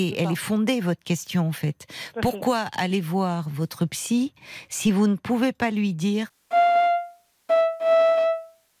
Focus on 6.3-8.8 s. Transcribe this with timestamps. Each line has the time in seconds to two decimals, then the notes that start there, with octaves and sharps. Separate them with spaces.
6.52 F5
7.50 E5
7.82 E5